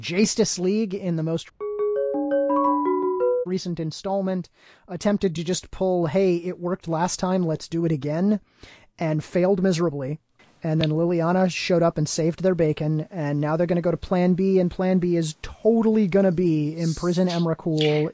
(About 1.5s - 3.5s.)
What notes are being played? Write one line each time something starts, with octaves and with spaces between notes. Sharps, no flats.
G#4
G#4
C#5
D4
C#5
D4 B5
C#6
D4 B5
F#4
F#4
B4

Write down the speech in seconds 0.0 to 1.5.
Justice League in the most